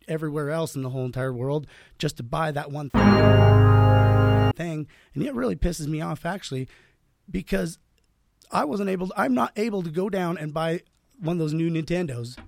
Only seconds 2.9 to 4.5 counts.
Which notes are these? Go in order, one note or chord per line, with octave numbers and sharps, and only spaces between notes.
G#1 C3 G#3 F6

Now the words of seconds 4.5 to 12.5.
thing. And it really pisses me off actually because I wasn't able. To, I'm not able to go down and buy one of those new Nintendos.